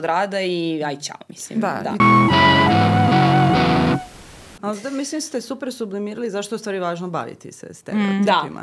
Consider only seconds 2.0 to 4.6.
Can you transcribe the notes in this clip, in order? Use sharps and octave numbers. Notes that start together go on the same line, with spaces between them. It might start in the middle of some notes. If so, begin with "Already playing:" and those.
Already playing: B2 G#3 E4 C#6
F#2 C#3 G#3 C#4 E4 B5
G#2 E3 B3 E4 F#5
C#3 F#3 E4
E2 C#3 F#3 B3 E4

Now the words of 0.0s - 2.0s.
rada i aj čao, mislim. Da, da.